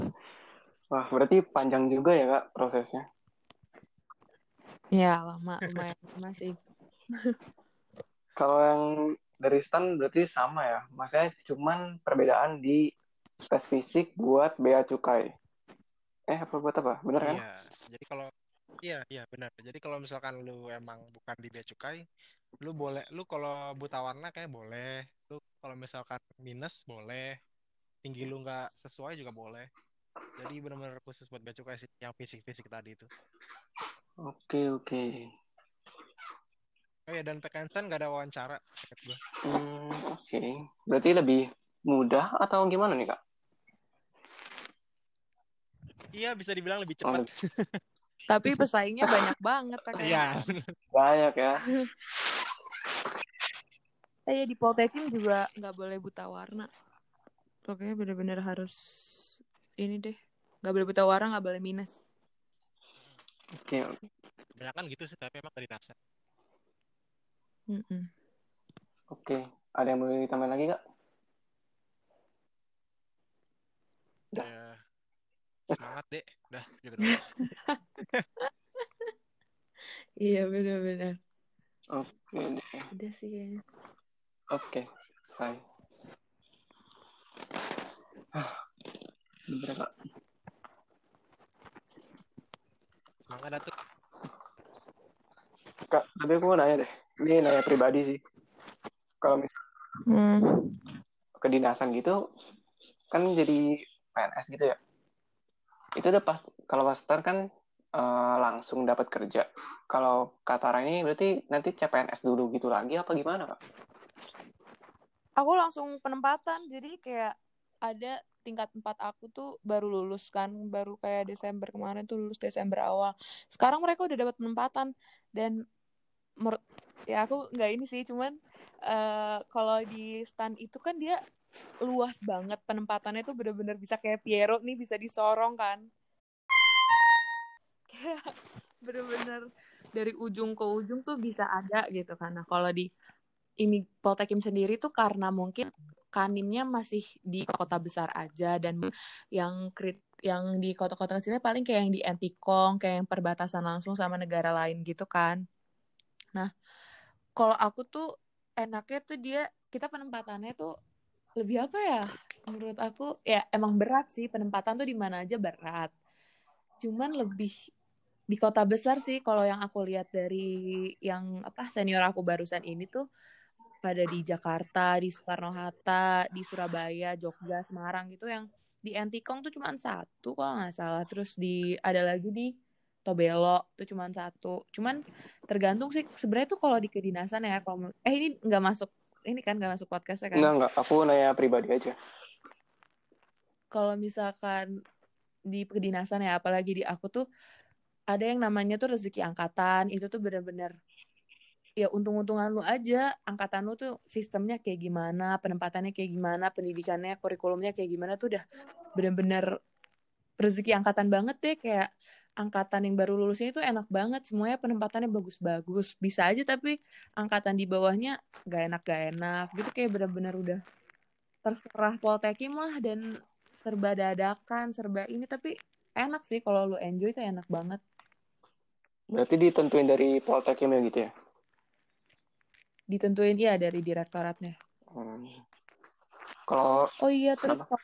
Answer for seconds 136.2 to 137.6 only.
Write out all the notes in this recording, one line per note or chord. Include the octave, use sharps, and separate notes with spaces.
C6
A#5